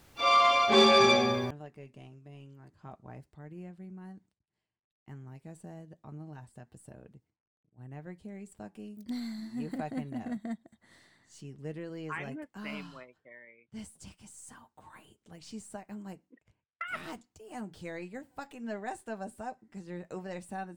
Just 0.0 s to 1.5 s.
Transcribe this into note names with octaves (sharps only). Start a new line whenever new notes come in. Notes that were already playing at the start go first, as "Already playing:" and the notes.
C#5 F5 C6 D6 F6
A3 G4 C#5 G#5 D6
B2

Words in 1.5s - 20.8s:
of like a gangbang, like hot wife party every month, and like I said on the last episode, whenever Carrie's fucking, You fucking know. she literally is I'm like, the same "Oh, way, Carrie. This dick is so great. Like she's like, I'm like, God damn, Carrie, you're fucking the rest of us up because you're over there sounding